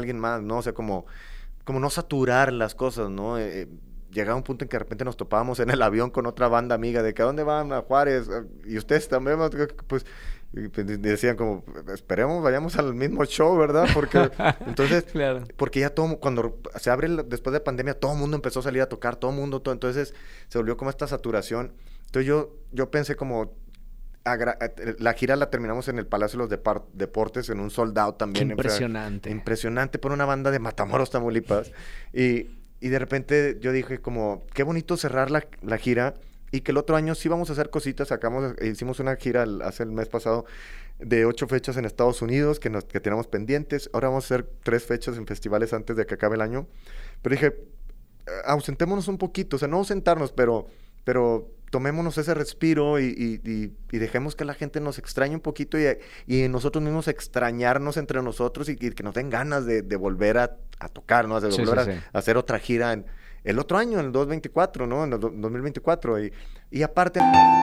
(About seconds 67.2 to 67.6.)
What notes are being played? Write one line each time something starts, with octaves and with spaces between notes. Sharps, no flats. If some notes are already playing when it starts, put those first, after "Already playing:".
Already playing: E3 C4 G5 A5
A5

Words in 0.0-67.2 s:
alguien más, ¿no? O sea, como, como no saturar las cosas, ¿no? Eh, eh, llegaba un punto en que de repente nos topábamos en el avión con otra banda amiga de que a dónde van a Juárez y ustedes también pues y pues, decían como, esperemos, vayamos al mismo show, ¿verdad? Porque entonces, porque ya todo, cuando se abre después de pandemia, todo el mundo empezó a salir a tocar, todo el mundo, todo, entonces se volvió como esta saturación. Entonces yo, yo pensé como, la gira la terminamos en el Palacio de los Deportes, en un sold out también. impresionante. impresionante por una banda de Matamoros, Tamaulipas. Y, y de repente yo dije como, qué bonito cerrar la, la gira y que el otro año sí vamos a hacer cositas. Sacamos, hicimos una gira hace el mes pasado de ocho fechas en Estados Unidos que, nos, que tenemos pendientes. Ahora vamos a hacer tres fechas en festivales antes de que acabe el año. Pero dije, eh, ausentémonos un poquito, o sea, no ausentarnos, pero, pero tomémonos ese respiro y, y, dejemos que la gente nos extrañe un poquito y, y nosotros mismos extrañarnos entre nosotros y, que nos den ganas de, volver a, a tocar, ¿no? De volver a, hacer otra gira en, el otro año, en el 2024, ¿no? En el 2024. Y, y aparte